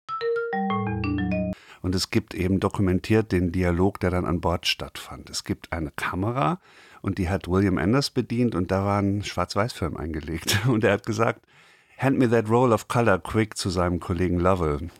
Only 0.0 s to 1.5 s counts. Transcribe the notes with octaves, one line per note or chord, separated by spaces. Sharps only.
E6
A#4
F6
G3
A2
E2
D4
F#3
D#5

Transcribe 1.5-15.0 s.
Und es gibt eben dokumentiert den Dialog, der dann an Bord stattfand. Es gibt eine Kamera und die hat William Anders bedient und da war ein Schwarz-Weiß-Film eingelegt. Und er hat gesagt, Hand me that roll of color quick zu seinem Kollegen Lovell.